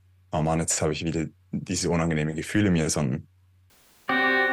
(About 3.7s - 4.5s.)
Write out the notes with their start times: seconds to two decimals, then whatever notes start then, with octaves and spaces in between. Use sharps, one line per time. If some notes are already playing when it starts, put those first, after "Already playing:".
4.09 C4 F#4 G4 D5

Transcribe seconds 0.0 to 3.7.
oh Mann, jetzt habe ich wieder diese unangenehmen Gefühle in mir, sondern